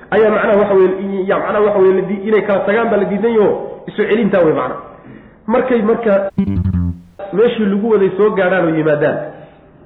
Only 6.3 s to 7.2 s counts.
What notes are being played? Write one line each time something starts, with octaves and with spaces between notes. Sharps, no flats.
G3
G2
F2
F#2
F2